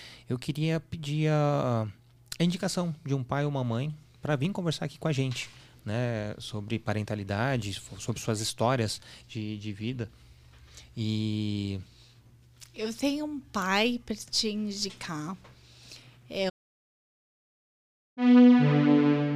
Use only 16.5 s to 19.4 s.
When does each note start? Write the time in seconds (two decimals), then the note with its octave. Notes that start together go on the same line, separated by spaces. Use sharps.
18.17 B3
18.58 D3